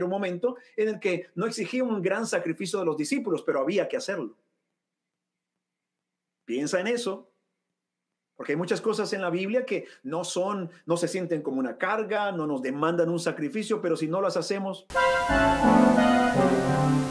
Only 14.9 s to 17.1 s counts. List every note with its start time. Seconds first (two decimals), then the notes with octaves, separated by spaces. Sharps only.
14.94 C5 F5 B5
15.29 G#1 C#4 E5 A5 F#6
15.61 F3 A3 B3 C#4 D4
15.96 B3 D#5 F5 F#6
16.33 C#3 F#3 C4 G4
16.64 D3 C4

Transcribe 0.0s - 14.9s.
un momento en el que no exigía un gran sacrificio de los discípulos, pero había que hacerlo. Piensa en eso porque hay muchas cosas en la Biblia que no son, no se sienten como una carga, no nos demandan un sacrificio, pero si no las hacemos,